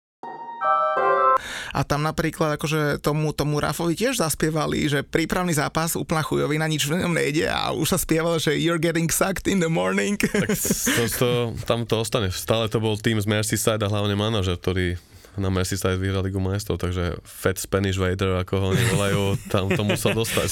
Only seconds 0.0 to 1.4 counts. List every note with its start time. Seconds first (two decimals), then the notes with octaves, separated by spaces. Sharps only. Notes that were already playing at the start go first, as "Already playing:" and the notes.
0.23 A#5
0.61 D#5 G5 D6 E6
0.97 G4 C5 C#5 F5
1.17 C6 E6